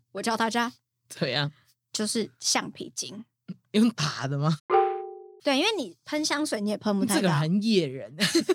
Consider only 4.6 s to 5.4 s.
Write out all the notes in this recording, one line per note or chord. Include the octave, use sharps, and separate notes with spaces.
F#4 G#4 A4 G5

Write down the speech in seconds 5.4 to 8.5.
对，因为你喷香水你也喷不太到。这个很野人，